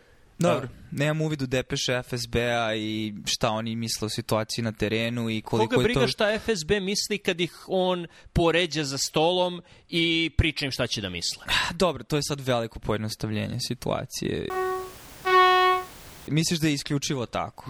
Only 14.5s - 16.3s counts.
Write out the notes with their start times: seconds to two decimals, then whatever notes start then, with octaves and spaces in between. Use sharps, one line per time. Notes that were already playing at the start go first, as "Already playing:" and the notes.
Already playing: F#4
15.26 F#4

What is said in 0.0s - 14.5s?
Dobro, nemam uvid u depeše FSB-a i šta oni misle o situaciji na terenu i koliko Koga briga je to... šta FSB misli kad ih on poređa za stolom i priča im šta će da misle? Dobro, to je sad veliko pojednostavljenje situacije.